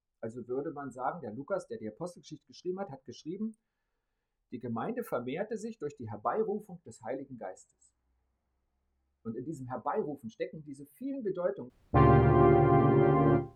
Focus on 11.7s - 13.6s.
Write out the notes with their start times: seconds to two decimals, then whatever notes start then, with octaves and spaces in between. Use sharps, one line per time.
11.93 D2 A#2 C#3 F4 G4 C6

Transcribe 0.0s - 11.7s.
Also würde man sagen, der Lukas, der die Apostelgeschichte geschrieben hat, hat geschrieben, die Gemeinde vermehrte sich durch die Herbeirufung des Heiligen Geistes. Und in diesem Herbeirufen stecken diese vielen Bedeutungen.